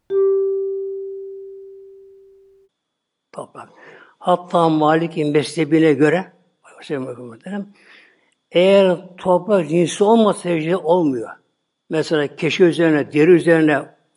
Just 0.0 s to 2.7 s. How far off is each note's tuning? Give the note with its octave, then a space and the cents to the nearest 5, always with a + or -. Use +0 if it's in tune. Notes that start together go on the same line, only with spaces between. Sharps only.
G4 -10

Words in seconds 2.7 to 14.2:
Toprak. Hatta Malik'in mezhebine göre eğer toprak cinsi olmasa secde olmuyor. Mesela keşi üzerine, deri üzerine